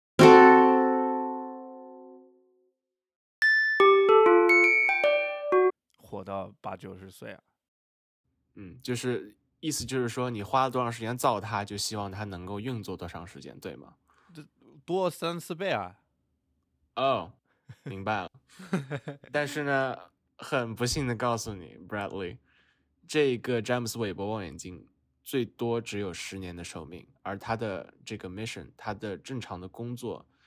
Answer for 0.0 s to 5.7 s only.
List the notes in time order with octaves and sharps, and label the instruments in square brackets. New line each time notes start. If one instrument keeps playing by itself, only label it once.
[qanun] C4 F#4 A4
[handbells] A6
G4
A4
F4
C#7
D7
G5
D5
F#4